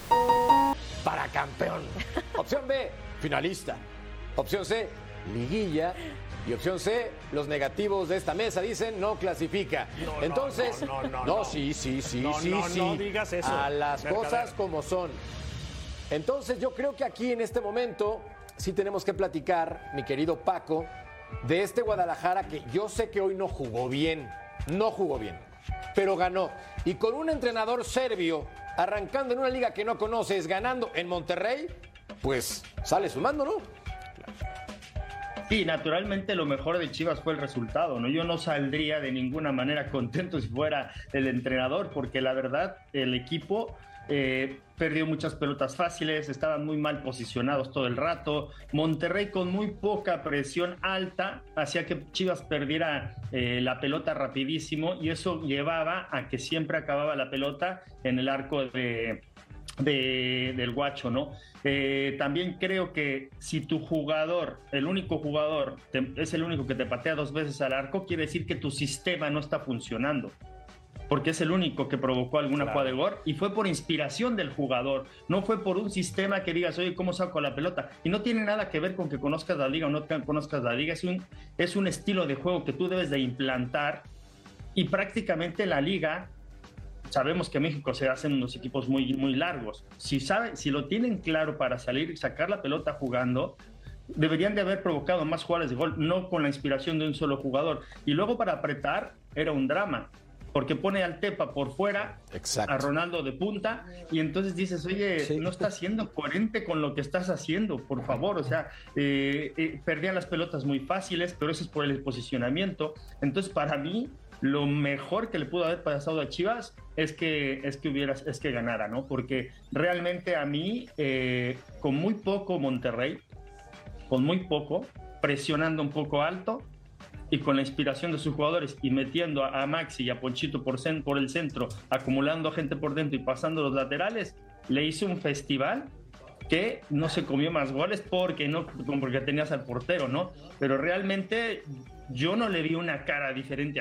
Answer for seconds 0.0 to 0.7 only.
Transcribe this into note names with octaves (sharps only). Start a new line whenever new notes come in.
B3 A#5
A#5
C#4 A#5